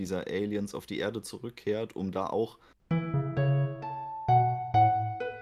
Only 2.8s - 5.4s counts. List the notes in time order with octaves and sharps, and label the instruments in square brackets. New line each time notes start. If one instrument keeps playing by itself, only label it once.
[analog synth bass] E3 [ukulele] E4
[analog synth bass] C#3
[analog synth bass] C#3 [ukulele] C#5
[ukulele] A5
[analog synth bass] B2 [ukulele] F#5
[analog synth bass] A2 [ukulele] F#5
[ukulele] B4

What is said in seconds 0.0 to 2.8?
dieser Aliens auf die Erde zurückkehrt, um da auch